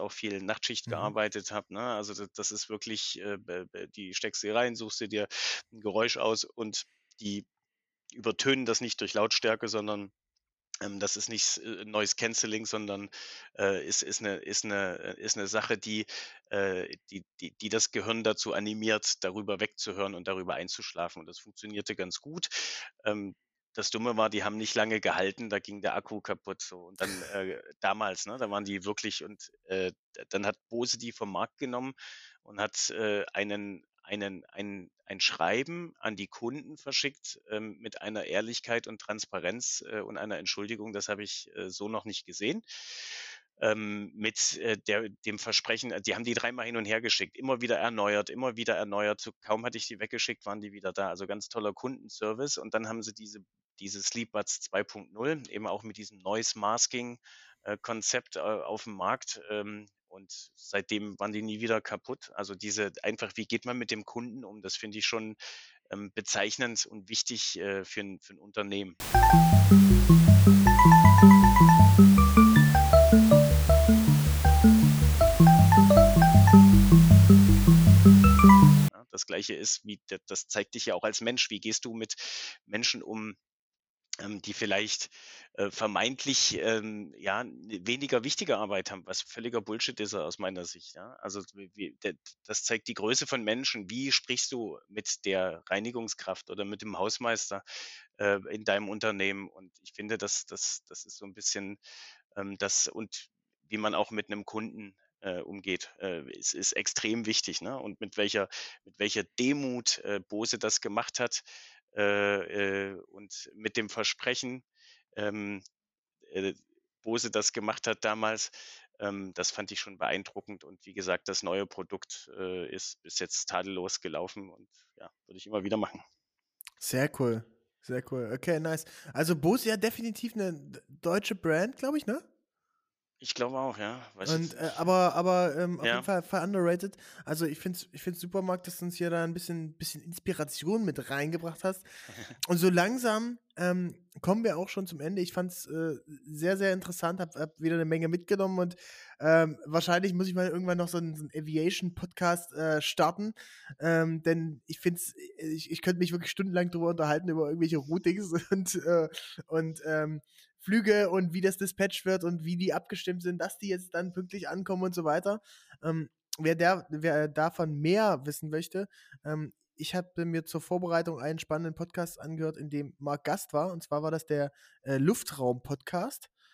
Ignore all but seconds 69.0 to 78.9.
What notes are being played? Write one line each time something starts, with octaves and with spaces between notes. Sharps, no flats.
A1 G5
A5
E3 G5
G2
G3
A1
E3
G2
G3
A1 A5
B5
E3
A5
G2 B5
G3 A5
B5
A1 A5
E3 B5
A5
G2
G3
D2 D6
A3 D6
D3 A6
D2 G5
D2 E5
A3
D3 D5
D2
D2 E5
A3
D3
D2
D2 G5
A3
D3
D2
G1 E5
E3
G5
G2
A5
G3
D5
G1 E5
E3
G5
G2
A5
G3
G1
E3
G2
G3
G1
E3
G2
G3
D2 E6
G3 D6
B5
D3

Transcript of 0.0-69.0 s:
auch viel Nachtschicht mhm. gearbeitet habe. Ne? Also das, das ist wirklich, äh, die steckst du rein, suchst du dir ein Geräusch aus und die übertönen das nicht durch Lautstärke, sondern das ist nicht äh, Noise Cancelling, sondern äh, ist, ist, eine, ist, eine, ist eine Sache, die, äh, die, die, die das Gehirn dazu animiert, darüber wegzuhören und darüber einzuschlafen. Und das funktionierte ganz gut. Ähm, das Dumme war, die haben nicht lange gehalten, da ging der Akku kaputt so. Und dann äh, damals, ne, da waren die wirklich und äh, dann hat Bose die vom Markt genommen und hat äh, einen einen, ein, ein Schreiben an die Kunden verschickt ähm, mit einer Ehrlichkeit und Transparenz äh, und einer Entschuldigung. Das habe ich äh, so noch nicht gesehen. Ähm, mit äh, der, dem Versprechen, die haben die dreimal hin und her geschickt, immer wieder erneuert, immer wieder erneuert. Kaum hatte ich die weggeschickt, waren die wieder da. Also ganz toller Kundenservice. Und dann haben sie diese diese Sleepbuds 2.0 eben auch mit diesem Noise Masking äh, Konzept äh, auf dem Markt ähm, und seitdem waren die nie wieder kaputt. Also diese einfach, wie geht man mit dem Kunden um? Das finde ich schon ähm, bezeichnend und wichtig äh, für, ein, für ein Unternehmen.